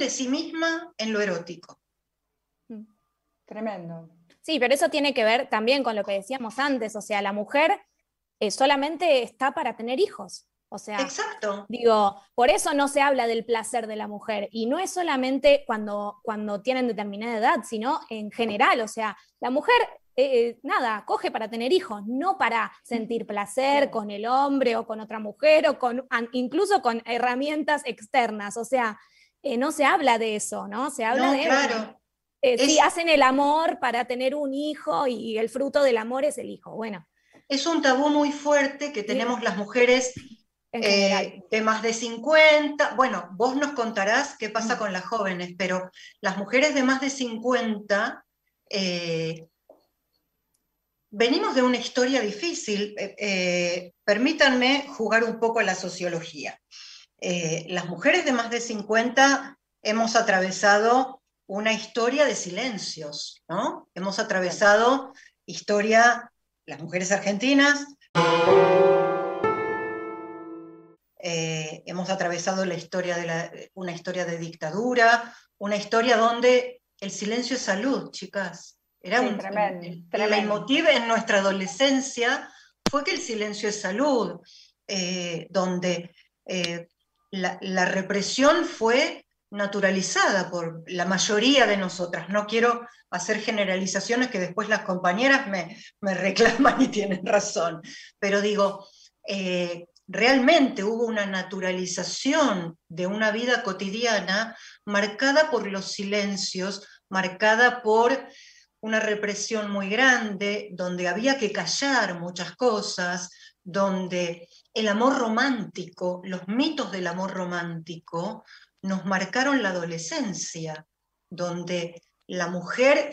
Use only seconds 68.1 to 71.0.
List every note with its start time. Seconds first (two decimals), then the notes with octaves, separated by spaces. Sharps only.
68.15 E3 F4 B4
68.46 F#3 G4
69.44 A4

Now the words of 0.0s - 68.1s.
de sí misma en lo erótico. Tremendo. Sí, pero eso tiene que ver también con lo que decíamos antes, o sea, la mujer eh, solamente está para tener hijos. O sea, Exacto. digo, por eso no se habla del placer de la mujer. Y no es solamente cuando, cuando tienen determinada edad, sino en general. O sea, la mujer, eh, nada, coge para tener hijos, no para sentir placer con el hombre o con otra mujer o con, incluso con herramientas externas. O sea, eh, no se habla de eso, ¿no? Se habla No, de, claro. eh, sí, Es- hacen el amor para tener un hijo y el fruto del amor es el hijo. Bueno, Es un tabú muy fuerte que tenemos las mujeres eh, de más de 50. Bueno, vos nos contarás qué pasa con las jóvenes, pero las mujeres de más de 50 eh, venimos de una historia difícil. Eh, permítanme jugar un poco a la sociología. Las mujeres de más de 50 hemos atravesado una historia de silencios, ¿no? Hemos atravesado historia, las mujeres argentinas,